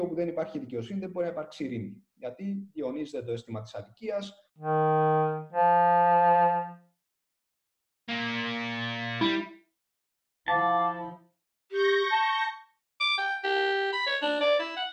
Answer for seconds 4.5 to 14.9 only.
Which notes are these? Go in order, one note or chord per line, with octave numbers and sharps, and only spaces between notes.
D#3
F3
A#2 A#3
G3 E4
F3 E4 F5 F#5 A5 D6
G4 C#6 G6 A#6
A5
D6
G5
G4
B5
C#5
D4
D5
E4
F#5